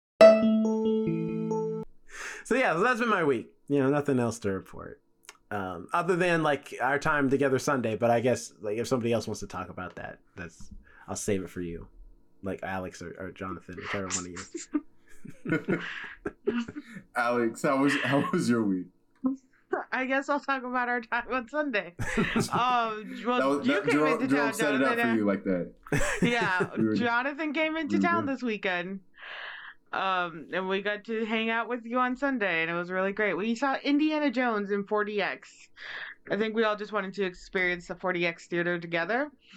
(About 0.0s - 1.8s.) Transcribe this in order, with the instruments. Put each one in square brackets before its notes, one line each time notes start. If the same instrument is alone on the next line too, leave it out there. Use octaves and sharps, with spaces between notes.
[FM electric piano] A3 [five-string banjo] E5
[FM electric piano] A3
A4
A3
E3
E3
A4